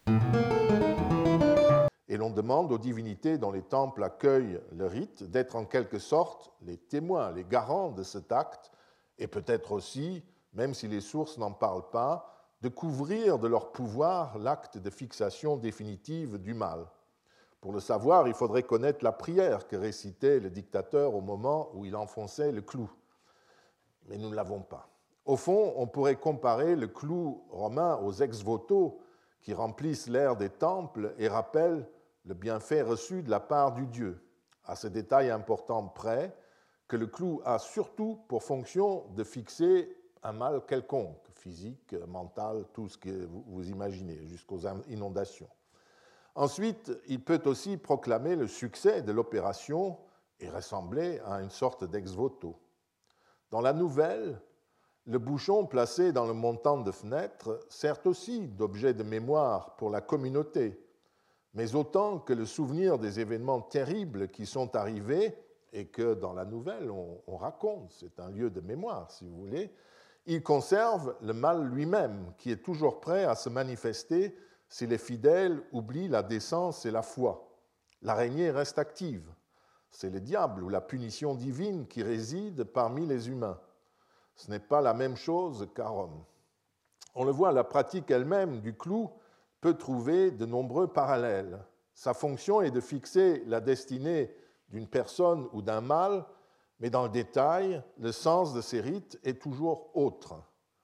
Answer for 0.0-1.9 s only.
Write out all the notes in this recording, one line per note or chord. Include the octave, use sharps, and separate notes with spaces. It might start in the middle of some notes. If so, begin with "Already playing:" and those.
A2
B2
A#3
A4
G#3
D#4
E2
E3
E4
D4
D5
C#3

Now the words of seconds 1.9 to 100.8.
et l'on demande aux divinités dont les temples accueillent le rite d'être en quelque sorte les témoins, les garants de cet acte, et peut-être aussi, même si les sources n'en parlent pas, de couvrir de leur pouvoir l'acte de fixation définitive du mal. Pour le savoir, il faudrait connaître la prière que récitait le dictateur au moment où il enfonçait le clou. Mais nous ne l'avons pas. Au fond, on pourrait comparer le clou romain aux ex-voto qui remplissent l'air des temples et rappellent le bienfait reçu de la part du Dieu. À ce détail important près, que le clou a surtout pour fonction de fixer un mal quelconque, physique, mental, tout ce que vous imaginez, jusqu'aux inondations. Ensuite, il peut aussi proclamer le succès de l'opération et ressembler à une sorte d'ex-voto. Dans la nouvelle, le bouchon placé dans le montant de fenêtre sert aussi d'objet de mémoire pour la communauté, mais autant que le souvenir des événements terribles qui sont arrivés et que dans la nouvelle on, on raconte, c'est un lieu de mémoire si vous voulez, il conserve le mal lui-même qui est toujours prêt à se manifester si les fidèles oublient la décence et la foi. L'araignée reste active. C'est le diable ou la punition divine qui réside parmi les humains. Ce n'est pas la même chose qu'à Rome. On le voit, la pratique elle-même du clou peut trouver de nombreux parallèles. Sa fonction est de fixer la destinée d'une personne ou d'un mal, mais dans le détail, le sens de ces rites est toujours autre.